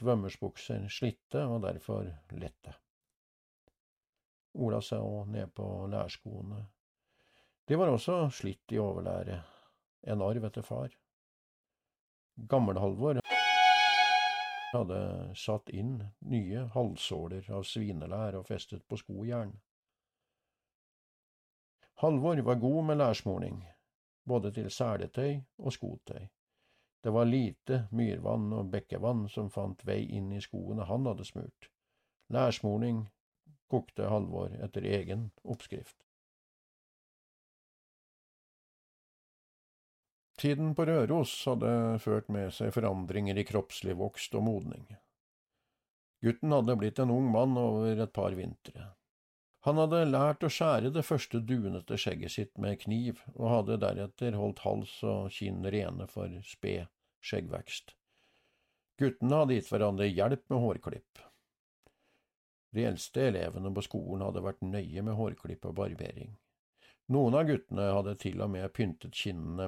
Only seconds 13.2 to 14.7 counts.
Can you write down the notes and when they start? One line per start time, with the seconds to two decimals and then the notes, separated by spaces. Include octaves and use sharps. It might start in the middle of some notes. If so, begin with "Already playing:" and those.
13.30 F#5 G#5